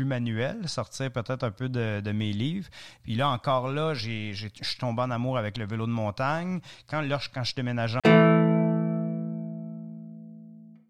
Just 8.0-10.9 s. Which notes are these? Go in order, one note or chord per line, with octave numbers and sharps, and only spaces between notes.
E3 A3